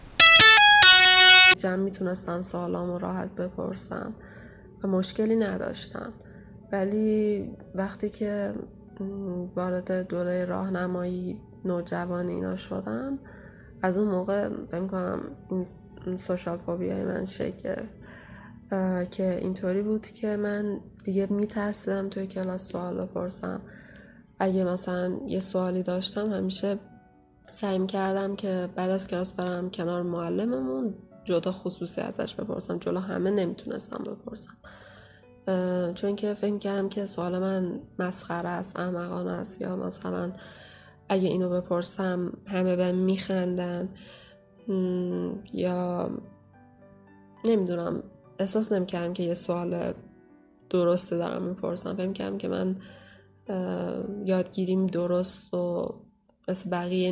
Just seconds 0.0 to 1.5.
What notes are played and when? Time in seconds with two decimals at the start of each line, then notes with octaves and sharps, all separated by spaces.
0.20 E5
0.41 A4
0.57 G#5
0.83 F#4 F#5